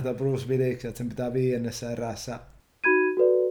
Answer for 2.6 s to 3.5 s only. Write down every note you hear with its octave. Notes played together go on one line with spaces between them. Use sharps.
D#4 F#4 B5 G#6 D#7
F#4 A4 B4 D5